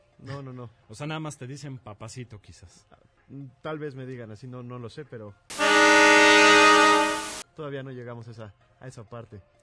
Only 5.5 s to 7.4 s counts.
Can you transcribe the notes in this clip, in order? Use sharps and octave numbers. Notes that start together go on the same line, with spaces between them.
G#3 D4 D#4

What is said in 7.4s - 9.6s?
todavía no llegamos a esa, a esa parte.